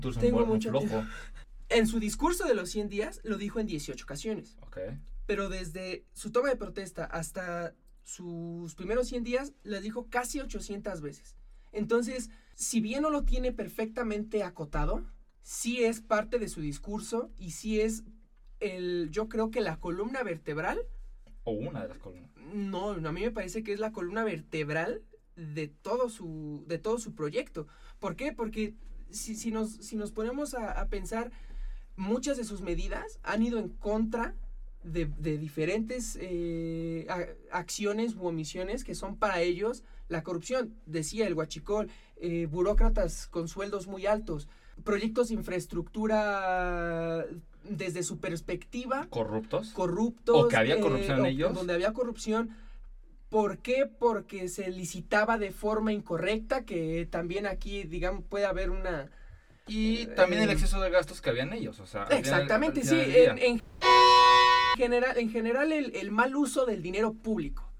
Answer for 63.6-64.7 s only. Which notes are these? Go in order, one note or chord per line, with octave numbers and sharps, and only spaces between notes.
F#4 B4